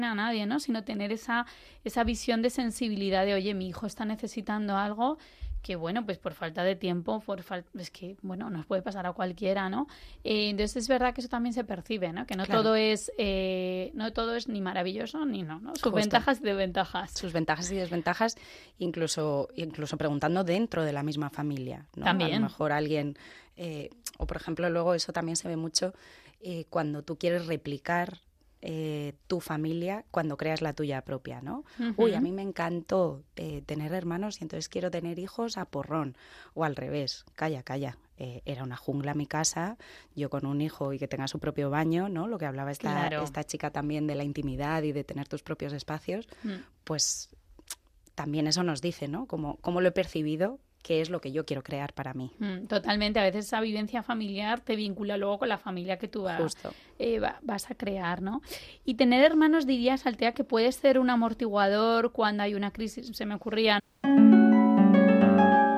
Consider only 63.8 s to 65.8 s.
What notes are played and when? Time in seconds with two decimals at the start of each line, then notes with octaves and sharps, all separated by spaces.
64.04 C#4
64.17 A3
64.32 F#4
64.52 B5
64.77 G3
64.94 C#5
65.08 A4
65.21 G2
65.38 G#5
65.52 G4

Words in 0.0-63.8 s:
ni a nadie, ¿no? Sino tener esa, esa visión de sensibilidad de, oye, mi hijo está necesitando algo que bueno, pues por falta de tiempo, por es que bueno, nos puede pasar a cualquiera, ¿no? Eh, entonces es verdad que eso también se percibe, ¿no? Que no todo es eh, no todo es ni maravilloso ni no, ¿no? Sus ventajas y desventajas. Sus ventajas y desventajas, incluso incluso preguntando dentro de la misma familia, ¿no? También. A lo mejor alguien eh, o por ejemplo luego eso también se ve mucho cuando tú quieres replicar eh, tu familia cuando creas la tuya propia, ¿no? Uy, a mí me encantó eh, tener hermanos y entonces quiero tener hijos a porrón. O al revés, calla, calla. Eh, era una jungla mi casa, yo con un hijo y que tenga su propio baño, ¿no? Lo que hablaba esta, esta chica también de la intimidad y de tener tus propios espacios, mm. pues también eso nos dice, ¿no? Como, cómo lo he percibido qué es lo que yo quiero crear para mí. Mm, totalmente. A veces esa vivencia familiar te vincula luego con la familia que tú vas, eh, vas a crear, ¿no? Y tener hermanos, dirías, Altea, que puede ser un amortiguador cuando hay una crisis, se me ocurría,